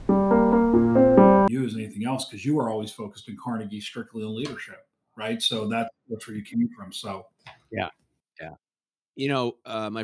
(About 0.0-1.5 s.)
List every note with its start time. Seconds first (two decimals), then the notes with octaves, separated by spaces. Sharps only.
0.09 G3
0.31 A#3
0.52 A#3
0.73 A#2
0.95 C4
1.17 G3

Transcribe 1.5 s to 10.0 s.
you as anything else because you were always focused in Carnegie strictly on leadership, right? So that, that's where you came from. So yeah, yeah. You know, uh, my